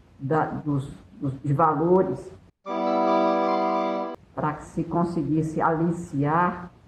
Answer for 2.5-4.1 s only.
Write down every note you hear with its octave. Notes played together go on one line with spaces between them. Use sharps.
G3 B3 E4 D6
E6
D6
D6
D6
C6
D6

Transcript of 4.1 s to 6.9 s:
para que se conseguisse aliciar